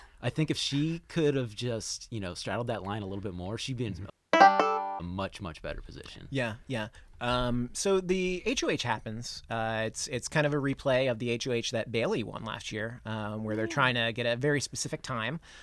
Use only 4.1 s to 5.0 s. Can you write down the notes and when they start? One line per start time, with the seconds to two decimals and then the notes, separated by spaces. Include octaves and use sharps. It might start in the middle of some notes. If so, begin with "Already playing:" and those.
4.33 E4
4.40 G3 D4 G4
4.60 A4